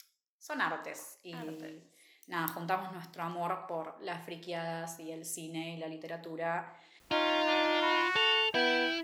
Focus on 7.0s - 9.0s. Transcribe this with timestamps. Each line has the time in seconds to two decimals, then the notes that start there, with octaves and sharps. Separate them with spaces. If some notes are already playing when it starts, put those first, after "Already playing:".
7.11 C#4 D#4 F4
7.47 D4
7.82 F#4 B5
8.16 A4 F7
8.54 B3 E4 G5 F#7